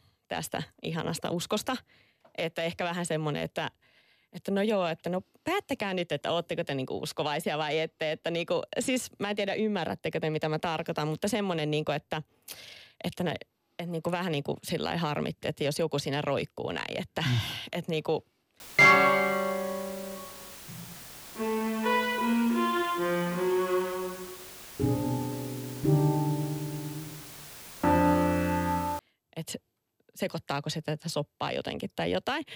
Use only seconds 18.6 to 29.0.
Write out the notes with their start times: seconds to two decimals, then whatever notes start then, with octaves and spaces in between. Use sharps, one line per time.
18.79 G3 C#4 F#4 C7
21.36 A3
21.83 B4
22.21 A#3
22.53 F4
22.98 F3
23.35 F#3
24.80 B2 C4 D4 G#4
25.83 D3 D#3 D4 D#4 G4
27.83 F2 D4